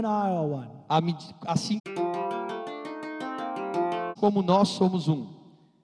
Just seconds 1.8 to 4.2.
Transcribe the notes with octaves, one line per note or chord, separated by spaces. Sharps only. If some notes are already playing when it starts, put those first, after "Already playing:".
G3
F3
G3
A#3
A3
D4
D#4
D#4
C4
A#3
G3
F3
A3